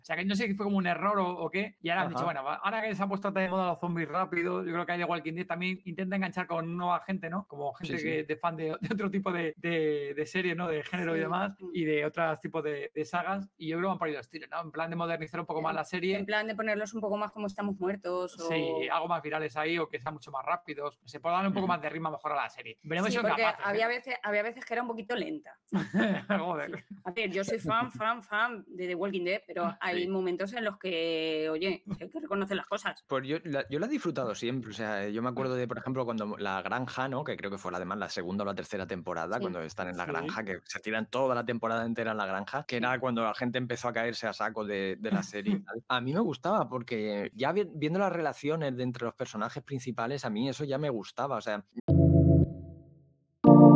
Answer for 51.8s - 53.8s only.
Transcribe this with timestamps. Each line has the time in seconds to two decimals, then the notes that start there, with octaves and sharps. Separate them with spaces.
51.88 F2 C#3 E3
53.44 D3 F3 A#3 D4